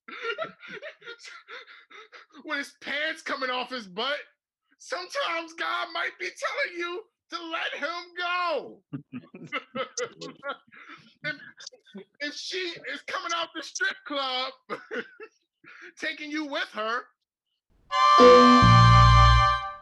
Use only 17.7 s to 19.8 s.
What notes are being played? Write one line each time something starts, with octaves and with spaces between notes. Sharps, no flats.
D5 G5 C6
B3 F4
A#1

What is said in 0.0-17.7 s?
with his pants coming off his butt, sometimes God might be telling you to let him go. if, if she is coming out the strip club, taking you with her,